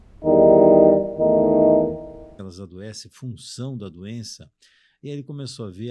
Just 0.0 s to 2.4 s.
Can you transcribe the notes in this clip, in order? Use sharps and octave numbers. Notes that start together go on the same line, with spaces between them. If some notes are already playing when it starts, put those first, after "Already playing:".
E2 D#3 G3 D#4
E2 D#3 A3 D#4